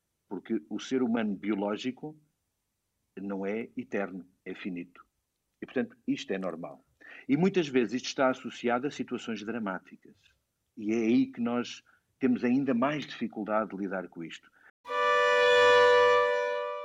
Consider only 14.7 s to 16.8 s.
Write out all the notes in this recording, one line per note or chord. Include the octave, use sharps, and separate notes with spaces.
B4 D5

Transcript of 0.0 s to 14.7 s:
Porque o ser humano biológico não é eterno, é finito. E, portanto, isto é normal. E muitas vezes isto está associado a situações dramáticas. E é aí que nós temos ainda mais dificuldade de lidar com isto.